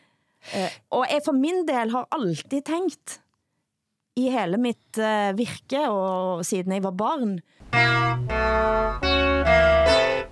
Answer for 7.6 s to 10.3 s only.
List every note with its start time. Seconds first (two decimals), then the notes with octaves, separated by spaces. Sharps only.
7.73 B2 A#3 E4
8.29 B1 B2 A3
8.66 F#1
9.03 D2 C#4 F#4
9.45 E3 A#3 E5
9.86 C3 A4 B4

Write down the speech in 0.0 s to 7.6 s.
Uh, og jeg for min del har alltid tænkt, i hele mitt uh, virke, og siden jeg var barn,